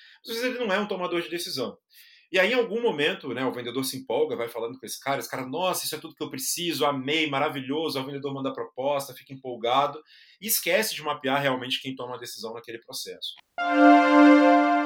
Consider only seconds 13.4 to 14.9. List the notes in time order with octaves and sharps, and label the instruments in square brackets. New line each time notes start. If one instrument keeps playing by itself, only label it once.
[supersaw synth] D4 C5 [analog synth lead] F5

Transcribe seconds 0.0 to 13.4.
às vezes ele não é um tomador de decisão. E aí, em algum momento, né, o vendedor se empolga, vai falando com esse cara, esse cara, nossa, isso é tudo que eu preciso, amei, maravilhoso. o vendedor manda a proposta, fica empolgado e esquece de mapear realmente quem toma a decisão naquele processo.